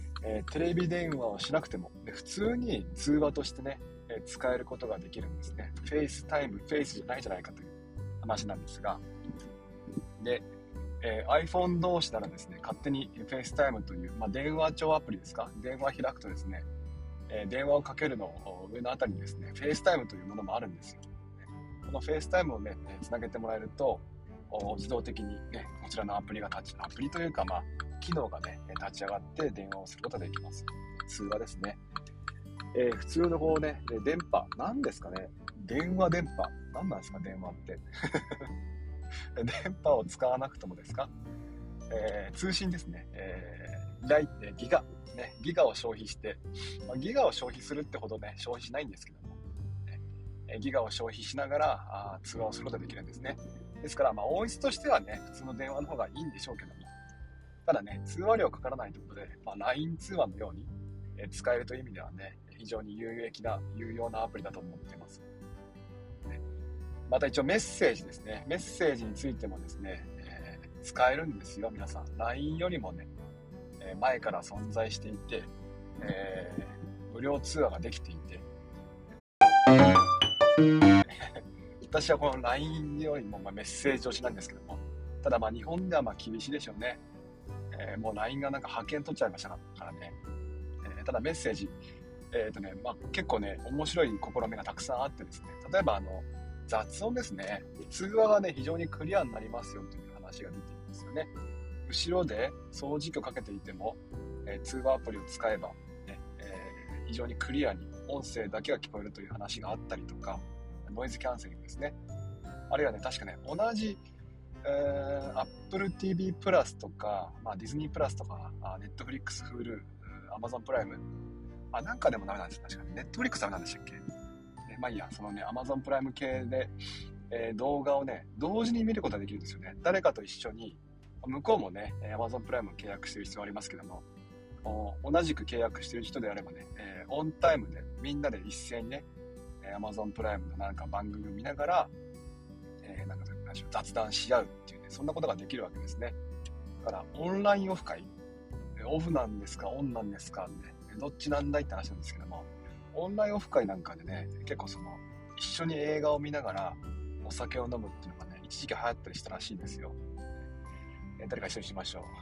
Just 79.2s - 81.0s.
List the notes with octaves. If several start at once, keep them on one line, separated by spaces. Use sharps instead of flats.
G5
C3
F#2
D6
F#7
D5
D#3
G2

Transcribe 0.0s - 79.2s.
えー、テレビ電話をしなくても、普通に通話としてね、え、使えることができるんですね。FaceTime、Face じゃないじゃないかという 話なんですが、で、えー、iPhone 同士ならですね、勝手に FaceTime という、まあ、電話帳アプリですか、電話開くとですね、えー、電話をかけるの上のあたりにですね、FaceTime というものもあるんですよ。この FaceTime をね、つなげてもらえると、自動的にね、こちらのアプリが立ち、アプリというか、まあ、機能がね、立ち上がって電話をすることができます。通話ですね。えー、普通のこうね、電波、何ですかね、電話電波、何なんですか、電話って。電波を使わなくともですか、えー、通信ですね、えー、大ってギガ、ね、ギガを消費して、まあ、ギガを消費するってほどね、消費しないんですけども、ね、ギガを消費しながらあ通話をすることができるんですね。ですから、まあ、音質としてはね、普通の電話の方がいいんでしょうけども、ただね、通話料かからないということで、まあ、LINE 通話のように、え使えるという意味ではね、非常に有益な、有用なアプリだと思ってます。また一応メッセージですね。メッセージについてもですね、えー、使えるんですよ、皆さん。LINE よりもね、え、前から存在していて、えー、無料通話ができていて、